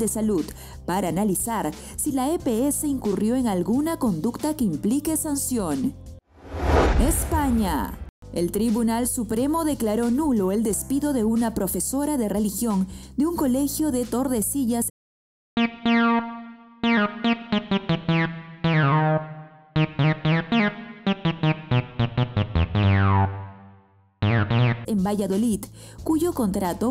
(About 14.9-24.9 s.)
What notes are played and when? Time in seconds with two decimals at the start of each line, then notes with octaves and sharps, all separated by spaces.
15.57 A#3
15.85 A#3
16.83 A#3
16.97 G#3
17.24 A#3
17.52 G#3
17.71 G3
17.89 E3
18.09 E3
18.64 E3
18.73 D#3
18.83 C#3
18.92 D#3
19.76 D#3
19.99 C#3
20.04 D#3
20.25 D#3
20.32 E3
20.52 A#3
20.60 G#3
21.07 G3
21.25 E3
21.43 D#3
21.71 B2
21.99 A#2
22.17 B2
22.37 G#2
22.55 E2
22.75 G#2
22.83 G2
24.22 G#2
24.30 A#2
24.38 G#2
24.50 A#2
24.59 B2
24.67 A#2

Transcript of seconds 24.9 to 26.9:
en Valladolid, cuyo contrato